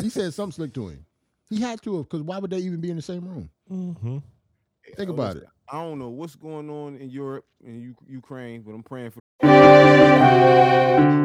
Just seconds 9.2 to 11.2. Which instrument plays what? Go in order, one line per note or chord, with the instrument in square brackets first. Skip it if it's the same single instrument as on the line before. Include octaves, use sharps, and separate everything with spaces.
[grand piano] D3 [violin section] C4 G4 D5
[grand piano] D3
D3
D3
[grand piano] C3 [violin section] F#4 C5 G5
[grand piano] D3